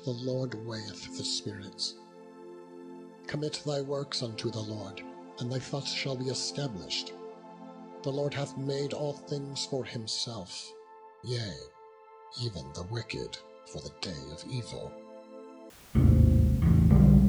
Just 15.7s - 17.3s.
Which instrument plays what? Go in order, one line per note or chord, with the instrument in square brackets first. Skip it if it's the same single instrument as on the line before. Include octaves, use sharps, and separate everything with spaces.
[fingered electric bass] A1 D#2 G#2 C3
A1 E2
B1 D3 G3 G#3